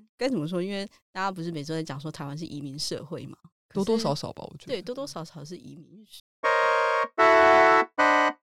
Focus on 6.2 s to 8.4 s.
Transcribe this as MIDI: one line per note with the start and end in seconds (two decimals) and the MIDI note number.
6.44 7.03 70
6.44 7.03 72
6.44 7.03 73
6.44 7.03 75
6.44 7.03 85
7.18 7.81 64
7.18 7.81 66
7.18 7.81 69
7.18 7.81 76
7.18 7.81 78
7.99 8.28 62
7.99 8.28 72
7.99 8.28 75
7.99 8.28 78
7.99 8.28 83
7.99 8.28 90